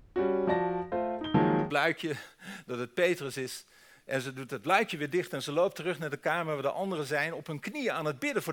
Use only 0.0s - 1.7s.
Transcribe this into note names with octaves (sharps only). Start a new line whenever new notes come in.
G3 C#4 F#4
F3 F#4 D5 A5 A#6
A3 F4 C5
D#4 G7
D#3 F3 F#3 G#3 A#3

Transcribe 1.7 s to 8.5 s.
luikje dat het Petrus is. En ze doet het luikje weer dicht en ze loopt terug naar de kamer waar de anderen zijn. Op hun knieën aan het bidden voor